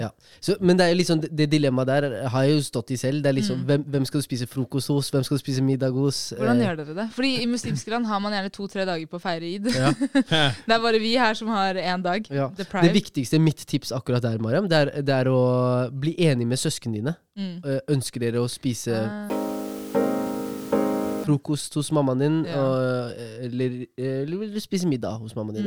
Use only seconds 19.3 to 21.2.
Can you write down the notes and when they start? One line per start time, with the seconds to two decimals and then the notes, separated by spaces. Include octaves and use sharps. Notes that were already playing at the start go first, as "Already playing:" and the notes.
Already playing: G#3 C4 D#4 A#4 C#5
19.95 G#3 C4 D#4 A#4 C#5
20.72 G#3 C4 D#4 A#4 C#5